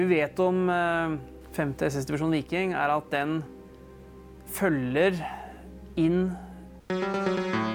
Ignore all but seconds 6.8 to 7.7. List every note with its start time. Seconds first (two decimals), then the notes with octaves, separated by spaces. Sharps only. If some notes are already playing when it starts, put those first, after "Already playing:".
6.90 F#3
7.02 G3
7.14 G3
7.26 F#3
7.37 F#3
7.53 A2